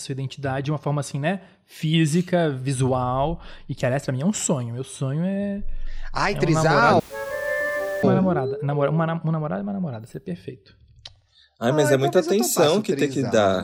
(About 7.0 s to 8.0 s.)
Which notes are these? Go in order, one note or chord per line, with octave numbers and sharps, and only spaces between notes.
A4 C#5
C5 D5
C5
D4
G4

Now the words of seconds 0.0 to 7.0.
sua identidade de uma forma assim, né? Física, visual. E que, aliás, pra mim é um sonho. Meu sonho é. Ai, é um namorado e trisal.